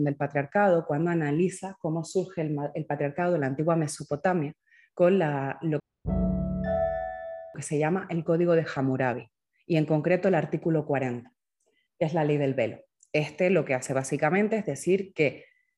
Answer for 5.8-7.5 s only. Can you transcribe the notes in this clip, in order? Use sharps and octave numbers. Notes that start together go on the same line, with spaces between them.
A1 D#2 D3 F#3 E5
E5 F#5 A6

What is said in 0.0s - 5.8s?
del patriarcado, cuando analiza cómo surge el, patriarcado de la antigua Mesopotamia con lo